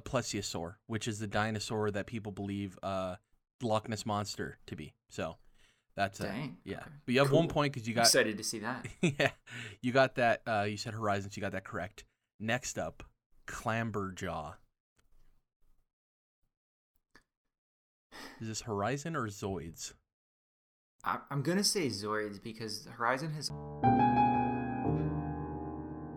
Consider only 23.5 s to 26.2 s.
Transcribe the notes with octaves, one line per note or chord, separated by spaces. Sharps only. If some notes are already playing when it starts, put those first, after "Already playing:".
Already playing: D2 D3
C#2 B2 G5
G#5
G#5
G#5
D#2 D3